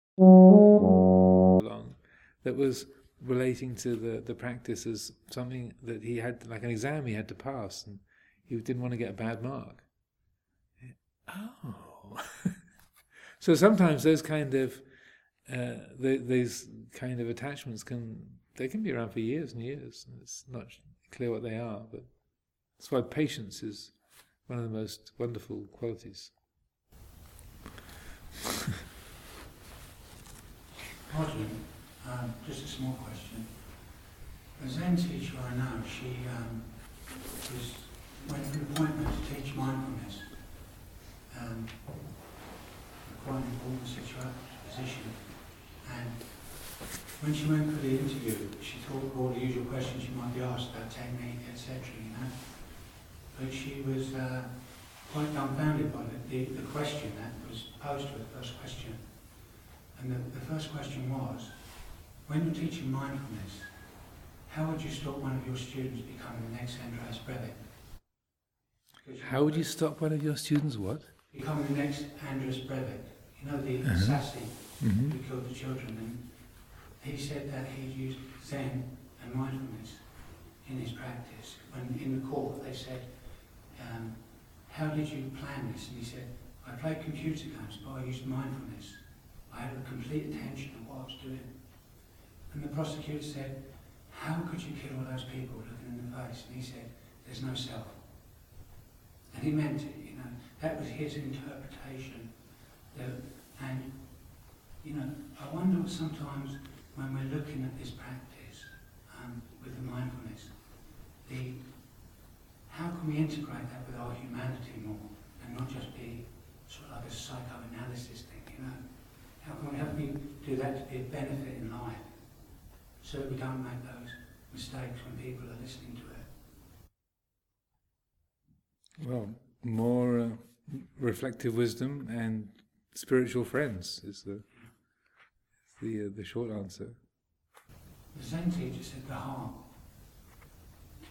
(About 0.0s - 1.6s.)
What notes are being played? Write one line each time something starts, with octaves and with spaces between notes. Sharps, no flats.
F#3
G#3
F#2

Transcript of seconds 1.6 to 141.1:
long that was relating to the, the practice as something that he had, like an exam he had to pass, and he didn't want to get a bad mark. Oh. so sometimes those kind of uh, the, these kind of attachments can they can be around for years and years. And It's not clear what they are, but that's why patience is one of the most wonderful qualities. Martin, Um, just a small question. The Zen teacher I know, she um, was, went for an appointment to teach mindfulness. Um, quite an important situa- position. And when she went for the interview, she thought of all the usual questions she might be asked about technique, etc., you know. But she was uh, quite dumbfounded by the, the, the question that was posed to her, the first question. And the, the first question was, when you're teaching mindfulness, how would you stop one of your students becoming the next Andreas Breivik? How would you stop one of your students? What? Becoming the next Andreas Breivik. You know, the Uh-huh. assassin hmm who killed the children. And he said that he used Zen and mindfulness in his practice. When in the court they said, um, how did you plan this? And he said, I played computer games, but I used mindfulness. I had a complete attention of what I was doing. And the prosecutor said, how could you kill all those people looking in the face? And he said, there's no self. And he meant it, you know. That was his interpretation. That, and, you know, I wonder sometimes when we're looking at this practice um, with the mindfulness, the how can we integrate that with our humanity more and not just be sort of like a psychoanalysis thing, you know? How can we, how can we do that to be a benefit in life so that we don't make those mistakes when people are listening to it? Well, more uh, reflective wisdom and spiritual friends is the the uh, the short answer. The Zen teacher said the heart. To